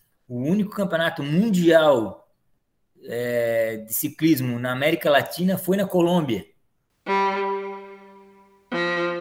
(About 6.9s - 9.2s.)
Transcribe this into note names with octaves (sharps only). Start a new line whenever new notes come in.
G3
F3